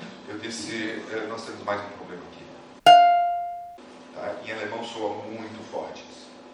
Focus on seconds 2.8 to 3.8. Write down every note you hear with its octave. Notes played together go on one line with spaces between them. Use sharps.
F5